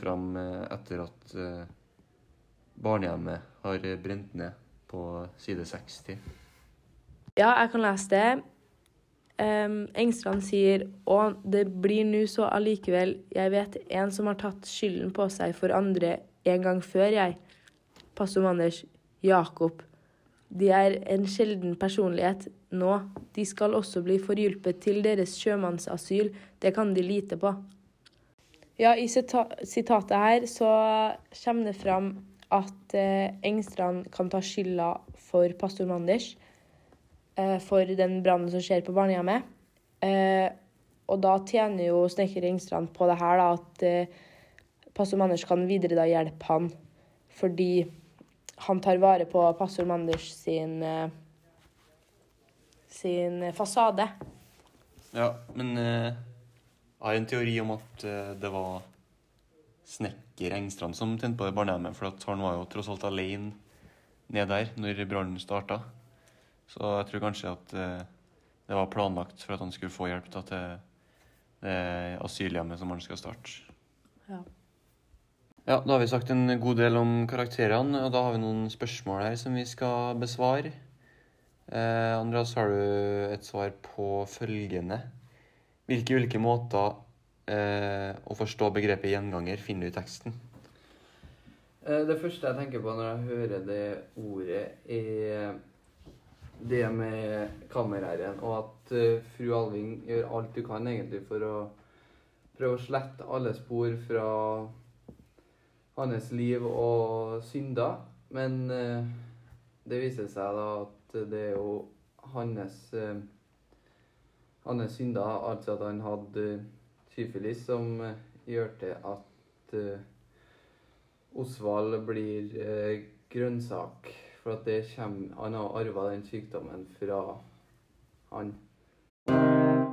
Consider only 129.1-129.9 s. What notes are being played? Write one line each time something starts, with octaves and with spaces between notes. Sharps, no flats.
C3 D#3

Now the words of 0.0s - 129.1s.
fram eh, etter at eh, barnehjemmet har eh, brent ned på side 60. Ja, jeg kan lese det. Um, Engstrand sier Og det blir nå så allikevel, jeg vet en som har tatt skylden på seg for andre en gang før, jeg. Pastor Manders. Jakob. De er en sjelden personlighet nå. De skal også bli forhjulpet til deres sjømannsasyl. Det kan de lite på. Ja, i sita sitatet her så kommer det fram at eh, Engstrand kan ta skylda for pastor Manders eh, for den brannen som skjer på barnehjemmet. Eh, og da tjener jo snekker Engstrand på det her, da, at eh, pastor Manders kan videre da hjelpe han. Fordi han tar vare på pastor Manders sin, eh, sin fasade. Ja, men eh, jeg har en teori om at eh, det var snekker Engstrand som tente på det barnehjemmet, for at han var jo tross alt alene ned der når brannen starta. Så jeg tror kanskje at det var planlagt for at han skulle få hjelp da, til det asylhjemmet som han skal starte. Ja. Ja, da har vi sagt en god del om karakterene, og da har vi noen spørsmål her som vi skal besvare. Eh, Andreas, har du et svar på følgende? Hvilke ulike måter eh, å forstå begrepet gjenganger finner du i teksten? Eh, Det første jeg tenker på når jeg hører det ordet, er det med kammerherren, og at eh, fru Alving gjør alt du kan egentlig for å prøve å slette alle spor fra hans liv og synder. Men eh, det viser seg da at det er jo hans eh, hans synder, altså at han hadde syfilis, som eh, gjør til at Osvald blir grønnsak. For at det kommer, han har arva den sykdommen fra han.